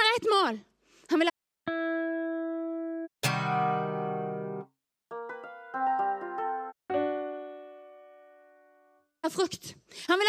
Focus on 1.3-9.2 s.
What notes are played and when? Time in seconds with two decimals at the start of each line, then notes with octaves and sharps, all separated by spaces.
1.68 E4
3.23 C3 D#3 G3 F#4
5.11 A#3
5.29 B4
5.43 F5
5.74 C4
5.86 A#5
5.99 G3
6.21 F4
6.38 A4
6.90 D4 F#4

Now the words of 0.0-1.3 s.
har ett mål. Han vil